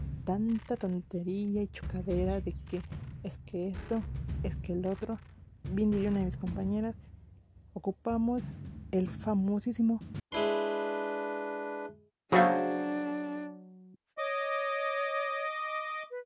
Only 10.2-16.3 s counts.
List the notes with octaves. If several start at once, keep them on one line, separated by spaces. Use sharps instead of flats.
G#3 D4 E4 B4 C6
C#3 F#3 A3 D4 G#4 C5 F5
C#5 D#5 D6
B4